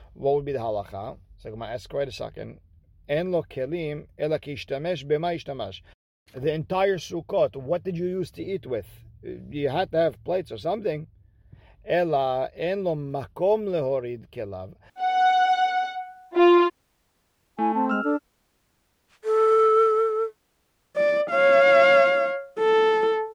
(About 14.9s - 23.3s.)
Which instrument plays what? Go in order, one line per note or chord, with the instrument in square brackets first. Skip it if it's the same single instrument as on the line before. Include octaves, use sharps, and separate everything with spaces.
[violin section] F#5
F4
[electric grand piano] A3 [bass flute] E4 [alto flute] G#5
[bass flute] C4 [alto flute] A5
[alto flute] G#3 [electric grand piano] E6 F6
[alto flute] D4 [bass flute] A4
[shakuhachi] A4
[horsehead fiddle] D5
C#5 F5
A4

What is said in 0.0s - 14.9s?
What would be the halacha? So Gemara asks, "Wait a second. En lo kelim ela kishtamesh b'ma ishtamash." The entire sukkot. What did you use to eat with? You had to have plates or something. En lo makom lehorid kelav.